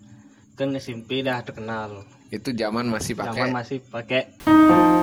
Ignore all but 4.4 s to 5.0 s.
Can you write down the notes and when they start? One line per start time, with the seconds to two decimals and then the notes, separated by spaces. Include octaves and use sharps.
4.47 D#4
4.69 F3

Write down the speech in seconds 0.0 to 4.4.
kan SMP dah terkenal. Itu zaman masih Zaman pakai masih pakai